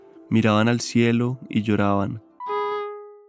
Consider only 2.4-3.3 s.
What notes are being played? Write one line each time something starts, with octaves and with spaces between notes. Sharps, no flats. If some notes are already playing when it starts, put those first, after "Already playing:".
Already playing: B5
G#4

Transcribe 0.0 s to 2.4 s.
Miraban al cielo y lloraban.